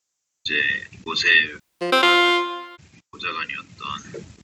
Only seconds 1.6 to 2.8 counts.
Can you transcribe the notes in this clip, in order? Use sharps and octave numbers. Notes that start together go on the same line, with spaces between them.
F3
C4
F4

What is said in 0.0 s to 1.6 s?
이제 모세